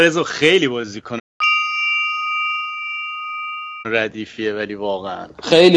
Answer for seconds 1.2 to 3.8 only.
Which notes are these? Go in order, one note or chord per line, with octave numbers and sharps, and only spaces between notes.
D#6 D7 F7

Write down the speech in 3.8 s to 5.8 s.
ردیفیه ولی واقعا. خیلی